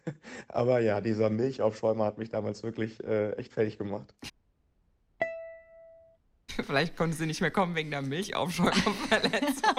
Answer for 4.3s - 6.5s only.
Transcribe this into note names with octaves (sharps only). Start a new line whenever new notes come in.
E5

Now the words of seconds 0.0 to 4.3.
Aber ja, dieser Milchaufschäumer hat mich damals wirklich äh, echt fertig gemacht.